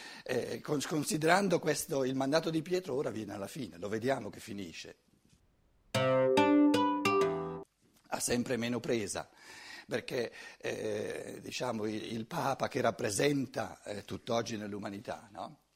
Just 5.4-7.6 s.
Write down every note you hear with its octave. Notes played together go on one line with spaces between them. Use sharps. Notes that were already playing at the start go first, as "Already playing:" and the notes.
C3
D4
B4
G4
E2